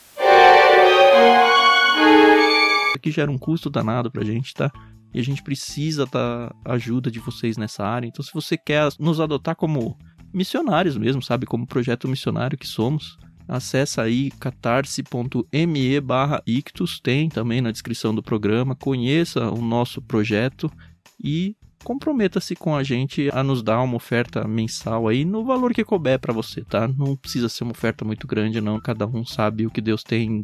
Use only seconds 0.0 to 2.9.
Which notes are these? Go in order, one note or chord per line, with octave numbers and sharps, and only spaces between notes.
F#4 G4 A4 A#4 C5 D5
C#5 G5 D#6
A#3 F#5 G#5 C6
C#6 F#6
D#4 G#4 A4 G#5
D6 C#7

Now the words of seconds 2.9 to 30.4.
aqui gera um custo danado pra gente, tá? e a gente precisa da ajuda de vocês nessa área. Então, se você quer nos adotar como missionários mesmo, sabe, como projeto missionário que somos, acessa aí catarse.me barra ictus, tem também na descrição do programa, conheça o nosso projeto e comprometa-se com a gente a nos dar uma oferta mensal aí no valor que couber para você, tá? Não precisa ser uma oferta muito grande não, cada um sabe o que Deus tem